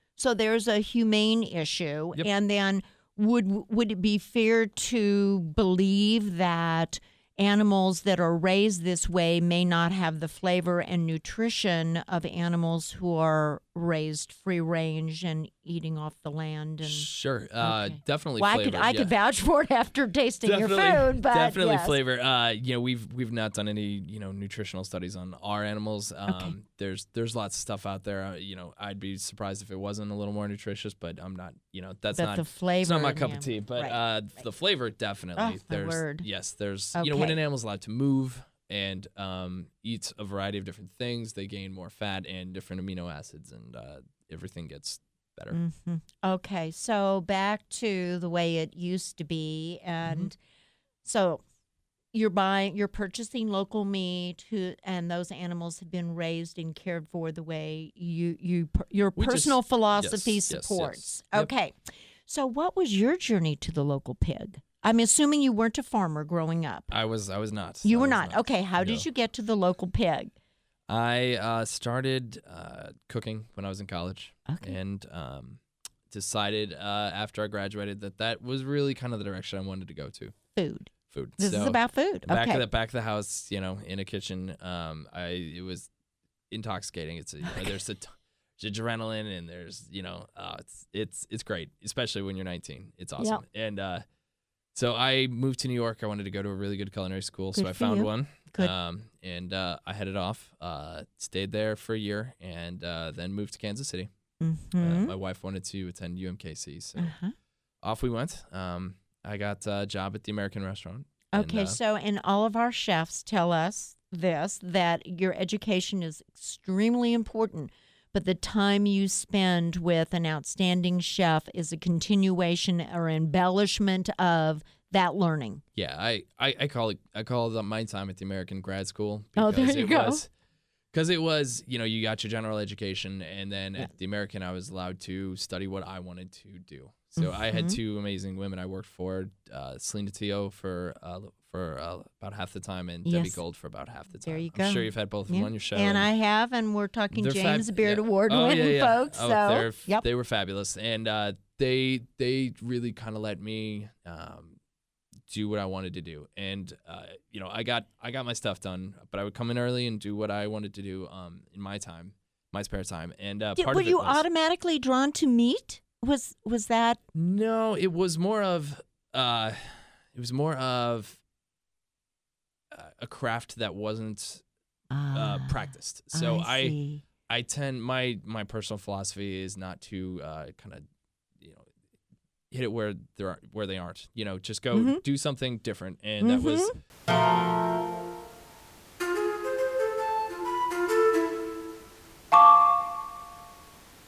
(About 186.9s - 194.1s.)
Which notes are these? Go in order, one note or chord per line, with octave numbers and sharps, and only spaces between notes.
F3 A3 F#4 A#4
F4
G#4
C5
C5
A4
A5
F4
B5
F4
A4
E4
F5 A5 C#6 D6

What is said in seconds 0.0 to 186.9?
So there's a humane issue, Yep. and then would would it be fair to believe that animals that are raised this way may not have the flavor and nutrition of animals who are raised free range and eating off the land and Sure, uh, Okay. definitely. well, I flavor, could I yeah. could vouch for it after tasting definitely, your food, but definitely yes. flavor. Uh, you know, we've we've not done any you know nutritional studies on our animals. Um, There's there's lots of stuff out there. Uh, you know, I'd be surprised if it wasn't a little more nutritious, but I'm not. You know, that's But not the flavor, It's not my cup of tea, but Right, uh, the flavor definitely. Oh, there's word. yes, there's you know when an animal's allowed to move and um, eat a variety of different things, they gain more fat and different amino acids, and uh, everything gets better. Mm-hmm. Okay, so back to the way it used to be, and Mm-hmm. so you're buying, you're purchasing local meat, who, and those animals have been raised and cared for the way you you your We just- personal philosophy yes, yes, supports. yes. Yep. Okay, so what was your journey to the local pig? I'm assuming you weren't a farmer growing up. I was I was not. You I were was not. Okay, how No. did you get to the local pig? I uh, started uh, cooking when I was in college, Okay. and um, decided uh, after I graduated that that was really kind of the direction I wanted to go to Food. food. This so is about food. back okay. of the back of the house, you know, in a kitchen. Um, I it was intoxicating. It's a, you know, there's a t- adrenaline and there's you know uh, it's it's it's great, especially when you're 19. It's awesome. And uh, so I moved to New York. I wanted to go to a really good culinary school, so I found you. one. Good. Um, and uh, I headed off. Uh, stayed there for a year, and uh, then moved to Kansas City. Uh, Mhm. my wife wanted to attend UMKC, so Uh-huh. off we went. Um, I got a job at the American Restaurant. and, Okay, uh, so and all of our chefs tell us this that your education is extremely important, but the time you spend with an outstanding chef is a continuation or embellishment of that learning. Yeah, I, I, I call it I call it my time at the American Grad School. Oh, there because you it go. Was, because it was, you know, you got your general education, and then at the American, I was allowed to study what I wanted to do. So I had Mm-hmm. two amazing women I worked for, uh, Celina Tio for uh, for uh, about half the time, and Debbie Gold for about half the time. There you I'm go. sure you've had both of them on your show. And I have, and we're talking James fab- Beard yeah. Award Oh, winning yeah, yeah. folks. Oh, so, they're, yep. they were fabulous, and uh, they they really kind of let me um, do what I wanted to do. And uh, you know, I got I got my stuff done, but I would come in early and do what I wanted to do um, in my time, my spare time. And uh, Did- were you was, automatically drawn to meat? Was was that no, it was more of uh, it was more of a craft that wasn't uh, practiced. So I I. I tend my my personal philosophy is not to uh, kind of you know hit it where there are where they aren't. You know, just go do something different, and that was